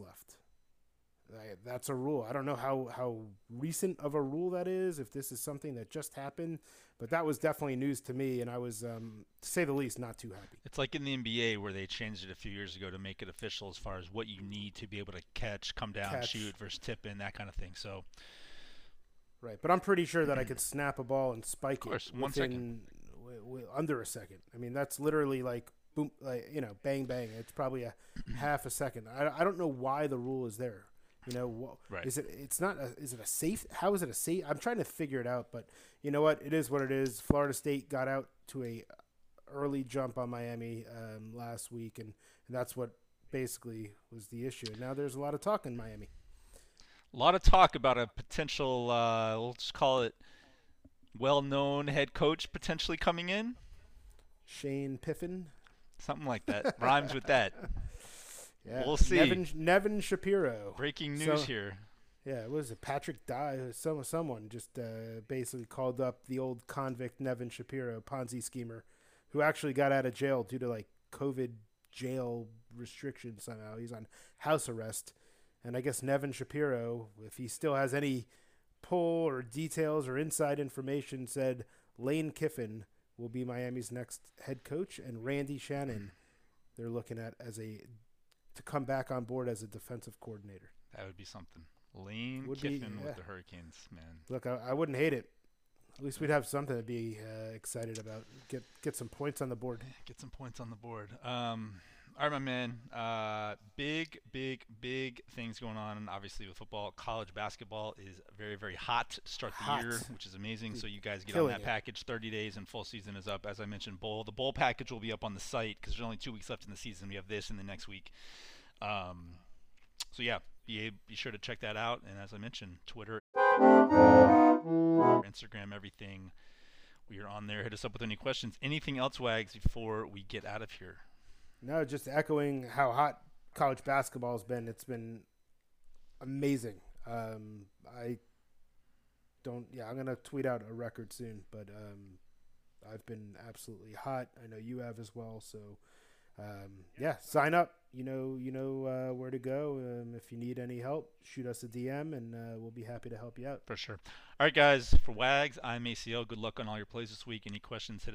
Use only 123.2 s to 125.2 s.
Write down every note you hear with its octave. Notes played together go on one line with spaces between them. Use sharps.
G#4 B4 C5 G5
A3 C4 D4 G4
F2 G#2 D4 D#4 A#5
B3 D#4 F4
E3
B2 G#3 B3 E4